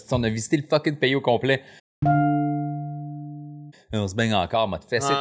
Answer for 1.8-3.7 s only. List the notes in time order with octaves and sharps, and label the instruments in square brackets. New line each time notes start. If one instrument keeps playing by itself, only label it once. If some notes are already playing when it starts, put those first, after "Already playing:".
[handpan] D3 F5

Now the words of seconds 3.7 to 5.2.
On se baigne encore, m'a fessé, Ah.